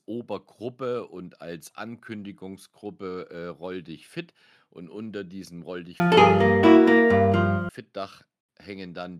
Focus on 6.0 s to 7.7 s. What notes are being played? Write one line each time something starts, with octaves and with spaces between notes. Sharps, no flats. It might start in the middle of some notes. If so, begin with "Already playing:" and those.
Already playing: F3
A4
G2 G#4 A#4
A#3
A#3 E4 F#4
A#3
G2
F3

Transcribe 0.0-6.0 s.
Obergruppe und als Ankündigungsgruppe äh, Roll dich fit. Und unter diesem Roll dich